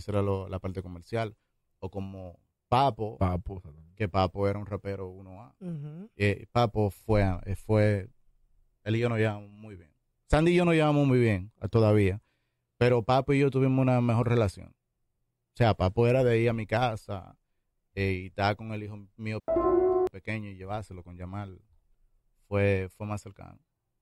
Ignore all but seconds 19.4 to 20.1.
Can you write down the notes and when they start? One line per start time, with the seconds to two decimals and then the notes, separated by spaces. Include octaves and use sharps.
19.48 E5
19.56 F4
19.64 F#4